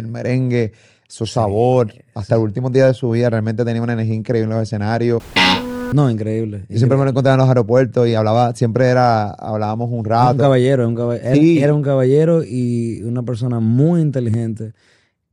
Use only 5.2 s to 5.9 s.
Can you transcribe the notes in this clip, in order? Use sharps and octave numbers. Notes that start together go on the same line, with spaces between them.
F#2 B3